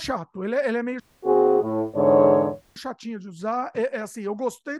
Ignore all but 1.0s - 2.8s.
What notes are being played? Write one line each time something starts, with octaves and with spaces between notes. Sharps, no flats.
D#2 C4 F#4 G#4
A2
E2 G#2 D3 C#5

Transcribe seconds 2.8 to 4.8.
chatinho de usar. É, é assim, eu gostei